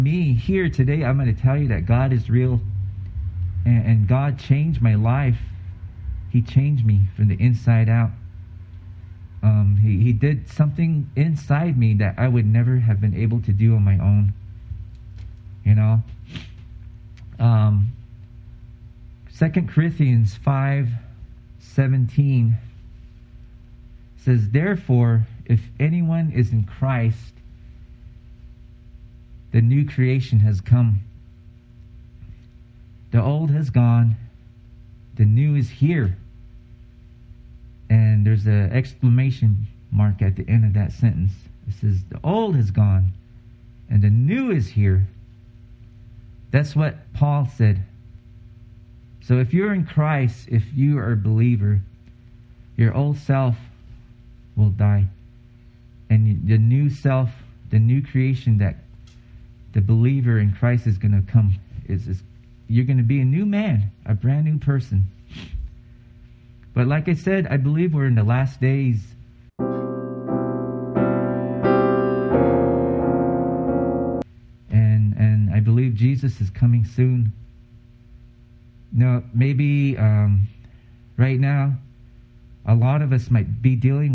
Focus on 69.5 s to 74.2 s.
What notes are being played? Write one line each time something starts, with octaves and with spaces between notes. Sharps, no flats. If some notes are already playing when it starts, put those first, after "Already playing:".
B2 G3 C4 E4 G4
B2 G3 C4 E4 G4
B2 G3 C4 E4 G4
B2 G3 C4 E4 G4
E2 C3 F3 A#3 C#4
E2 C3 F3 A#3 C#4
E2 C3 F3 A#3 C#4